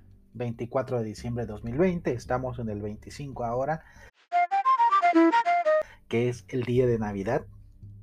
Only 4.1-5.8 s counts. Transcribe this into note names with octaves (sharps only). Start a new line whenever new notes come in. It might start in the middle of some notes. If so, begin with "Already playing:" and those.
F5
G5
C6
A#5
D6
F5
E4
A#5
F5
D#5